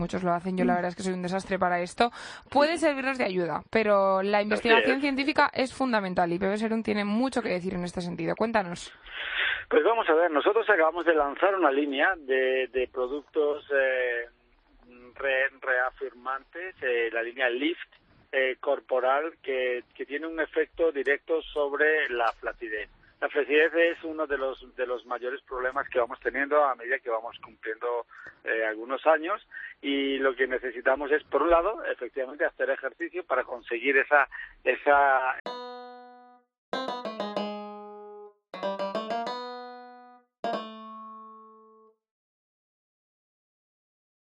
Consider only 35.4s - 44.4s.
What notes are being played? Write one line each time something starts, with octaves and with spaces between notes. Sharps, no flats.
B3
C4
B3
A3
G#3
G#3
F#3
G3
G3
A3
A#3
B3
A#3
A3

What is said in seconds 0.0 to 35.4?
muchos lo hacen, yo la verdad es que soy un desastre para esto, puede servirnos de ayuda, pero la investigación científica es fundamental y PB Serum tiene mucho que decir en este sentido. Cuéntanos. Pues vamos a ver, nosotros acabamos de lanzar una línea de, de productos eh, reafirmantes, eh, la línea Lift eh, corporal, que, tiene un efecto directo sobre la flacidez. La flacidez es uno de los de los mayores problemas que vamos teniendo a medida que vamos cumpliendo eh, algunos años y lo que necesitamos es por un lado efectivamente hacer ejercicio para conseguir esa esa